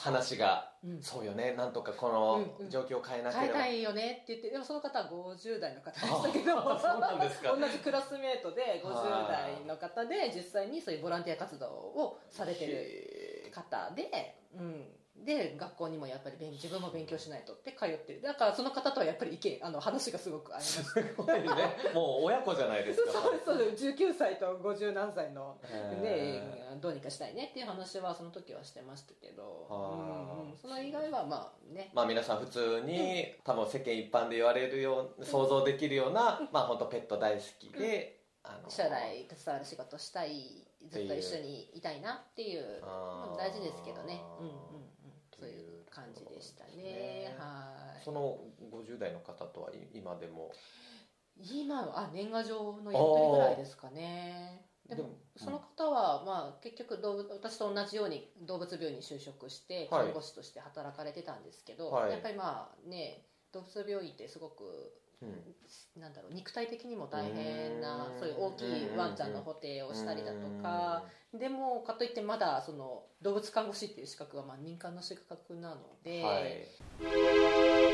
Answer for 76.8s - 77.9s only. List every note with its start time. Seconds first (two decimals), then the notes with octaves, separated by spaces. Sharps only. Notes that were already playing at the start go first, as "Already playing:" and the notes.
76.98 E4 G#4 C5